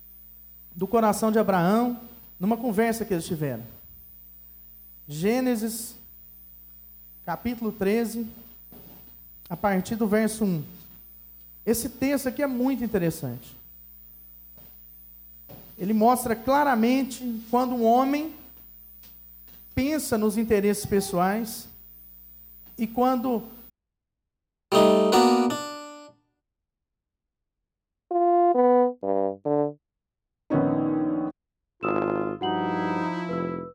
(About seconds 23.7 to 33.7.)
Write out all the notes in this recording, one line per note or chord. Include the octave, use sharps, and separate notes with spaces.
G3 A3 D#4
A#3 B3 D4 F#4 A#4 B4
D4
F4
B3
G2
D3
A#1 D#3 B3 C#4 D#4
G#1 F4 D#6 E6 E7
G2 F3 D#4 E4 F#4 F#5 F#7
F1 B4 E6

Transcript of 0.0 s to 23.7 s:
do coração de Abraão, numa conversa que eles tiveram. Gênesis capítulo 13, a partir do verso 1. Esse texto aqui é muito interessante. Ele mostra claramente quando um homem pensa nos interesses pessoais e quando